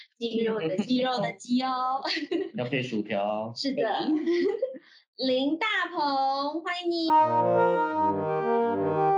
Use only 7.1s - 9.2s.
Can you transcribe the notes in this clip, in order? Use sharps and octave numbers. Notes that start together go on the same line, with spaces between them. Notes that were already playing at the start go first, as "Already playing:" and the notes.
Already playing: D#4
A#2
F3
A#4
D#4
G2
D#3
G4
A#3
G2
D#3
G4